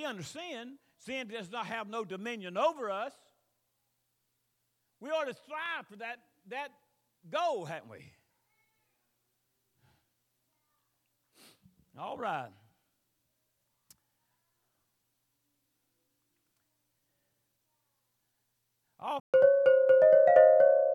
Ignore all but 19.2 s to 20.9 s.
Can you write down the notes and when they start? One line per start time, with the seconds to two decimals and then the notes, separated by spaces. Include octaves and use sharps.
19.34 C5
19.42 C#5
19.66 C5
19.89 C5
20.02 D#5
20.13 C#5
20.27 F5
20.36 C5 D#5
20.60 C#5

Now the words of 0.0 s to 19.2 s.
under sin. Sin does not have no dominion over us. We ought to strive for that, that goal, haven't we? All right. All